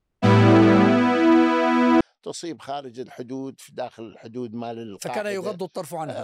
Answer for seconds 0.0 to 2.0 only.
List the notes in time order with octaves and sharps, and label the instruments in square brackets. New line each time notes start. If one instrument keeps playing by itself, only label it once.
[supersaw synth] A2 G3 B3 E4